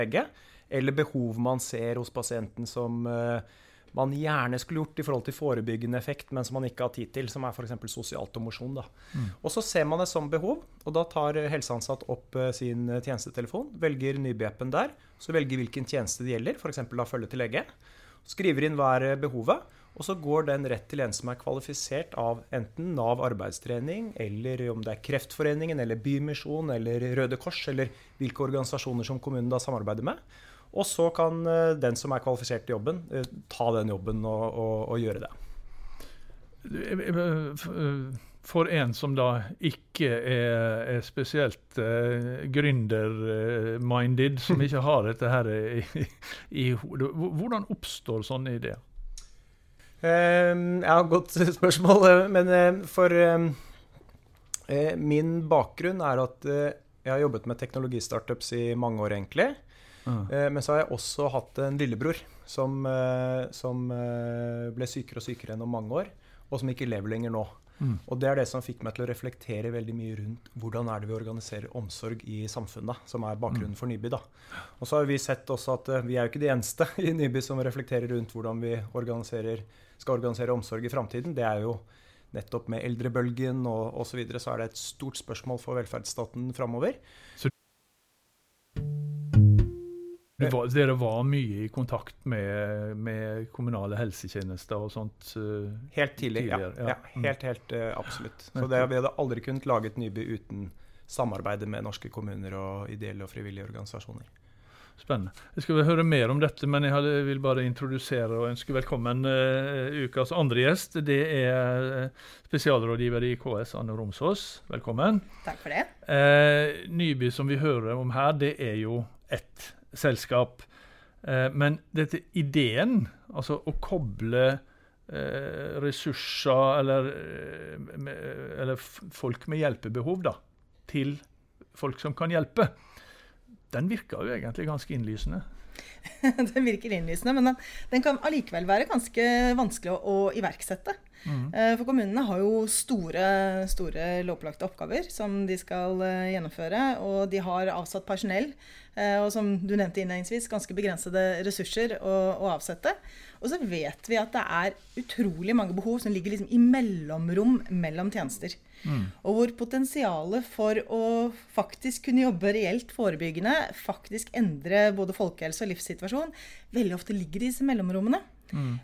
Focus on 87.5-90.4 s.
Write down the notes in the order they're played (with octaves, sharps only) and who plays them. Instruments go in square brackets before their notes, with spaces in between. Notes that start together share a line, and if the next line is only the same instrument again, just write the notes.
[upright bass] D3
G#2
F4